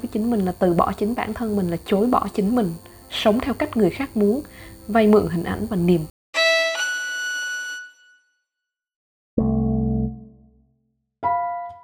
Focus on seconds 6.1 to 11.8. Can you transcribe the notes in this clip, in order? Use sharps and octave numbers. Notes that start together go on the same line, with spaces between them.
E5
F#6
C2 A3
F5 B5